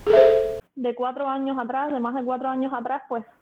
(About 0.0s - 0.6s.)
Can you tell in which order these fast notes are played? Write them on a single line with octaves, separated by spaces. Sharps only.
G#4 A4 E5 C5